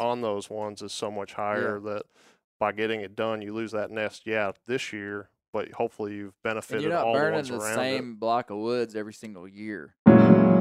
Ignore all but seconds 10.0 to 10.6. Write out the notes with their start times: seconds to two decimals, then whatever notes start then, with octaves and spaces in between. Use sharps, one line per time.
10.06 A#2 F#3 G#3 C#4 E4
10.30 F#3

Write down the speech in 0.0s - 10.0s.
on those ones is so much higher that by getting it done, you lose that nest, yeah, this year, but hopefully you've benefited. And you're not the burning the around same block of woods every single year.